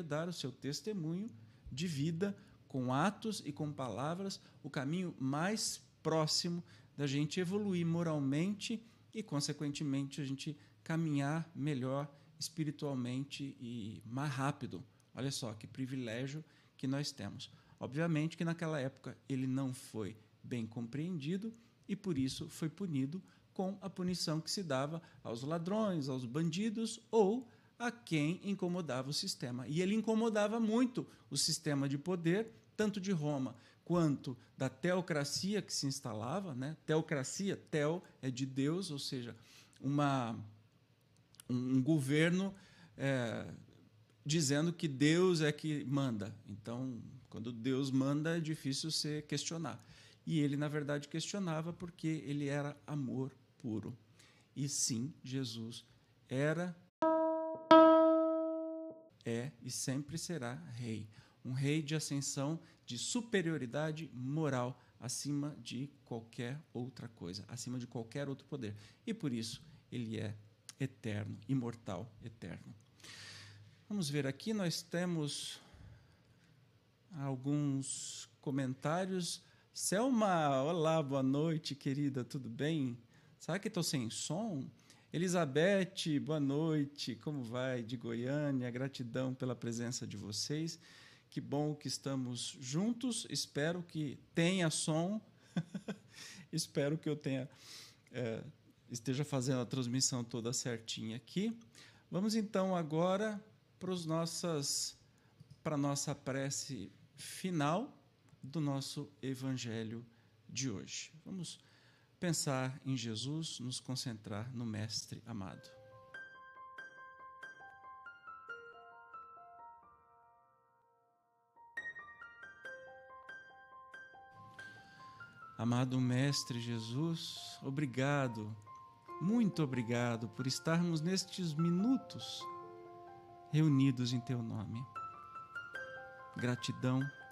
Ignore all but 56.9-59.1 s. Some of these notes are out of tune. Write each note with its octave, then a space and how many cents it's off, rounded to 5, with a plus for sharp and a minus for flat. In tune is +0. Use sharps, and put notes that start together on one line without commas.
E4 -45
E4 -40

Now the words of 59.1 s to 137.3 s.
é e sempre será rei. Um rei de ascensão, de superioridade moral acima de qualquer outra coisa, acima de qualquer outro poder. E por isso ele é eterno, imortal, eterno. Vamos ver aqui, nós temos alguns comentários. Selma, olá, boa noite, querida, tudo bem? Será que estou sem som? Elizabeth, boa noite, como vai? De Goiânia, gratidão pela presença de vocês. Que bom que estamos juntos. Espero que tenha som. Espero que eu tenha é, esteja fazendo a transmissão toda certinha aqui. Vamos então agora para os nossas para nossa prece final do nosso evangelho de hoje. Vamos pensar em Jesus, nos concentrar no mestre amado. Amado Mestre Jesus, obrigado muito obrigado por estarmos nestes minutos reunidos em Teu nome. Gratidão